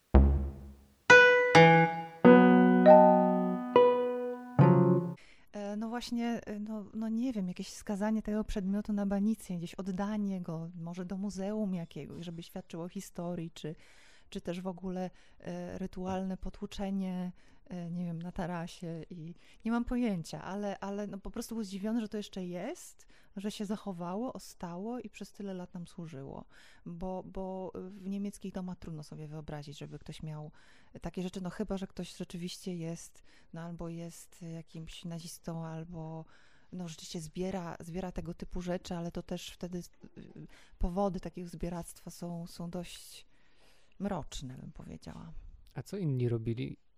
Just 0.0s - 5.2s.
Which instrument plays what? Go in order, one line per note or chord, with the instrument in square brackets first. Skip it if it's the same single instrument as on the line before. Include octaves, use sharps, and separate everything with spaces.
[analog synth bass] C#2
[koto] B4
E3
[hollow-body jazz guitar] F#3 [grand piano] B3
[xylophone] D#5 G5 A5
[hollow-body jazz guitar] B4
C#3 F3 F#3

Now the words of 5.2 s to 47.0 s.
E, no właśnie, e, no, no nie wiem, jakieś skazanie tego przedmiotu na banicję, gdzieś oddanie go, może do muzeum jakiegoś, żeby świadczyło historii, czy, czy też w ogóle e, rytualne potłuczenie, e, nie wiem, na tarasie i nie mam pojęcia, ale, ale no po prostu był zdziwiony, że to jeszcze jest, że się zachowało, ostało i przez tyle lat nam służyło, bo, bo w niemieckich domach trudno sobie wyobrazić, żeby ktoś miał takie rzeczy, no chyba, że ktoś rzeczywiście jest, no albo jest jakimś nazistą, albo no rzeczywiście zbiera, zbiera tego typu rzeczy, ale to też wtedy y, powody takiego zbieractwa są, są dość mroczne, bym powiedziała. A co inni robili